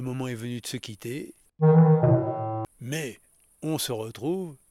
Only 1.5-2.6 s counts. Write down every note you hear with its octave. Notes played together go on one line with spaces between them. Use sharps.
D#3
E3
D#3
B2
A2